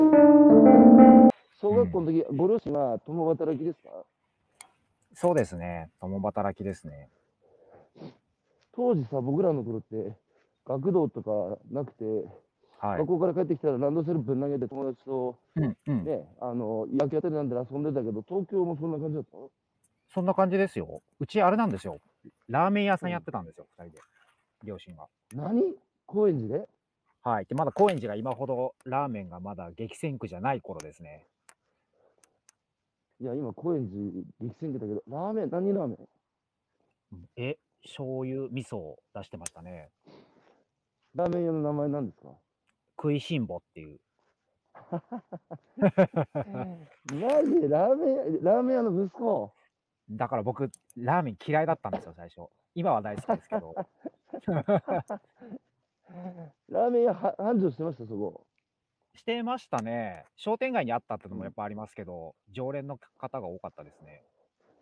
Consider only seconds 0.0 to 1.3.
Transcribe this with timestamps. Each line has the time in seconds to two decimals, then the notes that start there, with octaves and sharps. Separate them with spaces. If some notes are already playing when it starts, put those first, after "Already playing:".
Already playing: D#4
0.13 D4
0.50 A3
0.66 C4
0.73 A#3
0.98 C4